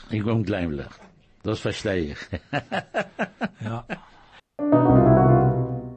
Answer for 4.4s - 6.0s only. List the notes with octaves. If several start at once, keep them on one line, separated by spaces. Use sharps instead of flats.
D4
B2 D#4
C2 F#4
F4
C2 E4
F#4
B2
F4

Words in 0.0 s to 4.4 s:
Ich unglaublich. Das verstehe ich. Ja.